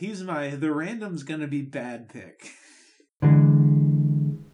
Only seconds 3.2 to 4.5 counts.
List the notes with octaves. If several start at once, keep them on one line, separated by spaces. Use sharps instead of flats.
D3 E3 G#3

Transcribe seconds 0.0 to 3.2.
He's my the random's gonna be bad pick.